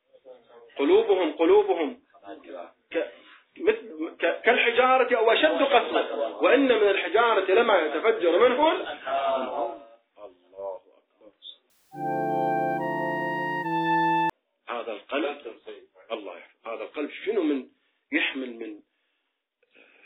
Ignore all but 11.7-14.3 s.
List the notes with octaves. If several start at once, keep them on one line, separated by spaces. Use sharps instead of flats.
D3 F3 A3 C4 E4 G5
A#5
E3 A5